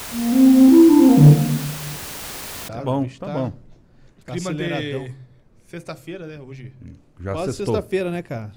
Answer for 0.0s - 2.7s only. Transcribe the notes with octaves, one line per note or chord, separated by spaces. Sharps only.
A#3
C4
C4
E4
D4
C4
A#3
D3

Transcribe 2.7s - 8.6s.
Tá cara? bom, bicho tá tá- bom. Tá Clima aceleradão. de sexta-feira, né? Hoje. Já Quase sexta-feira, né, cara?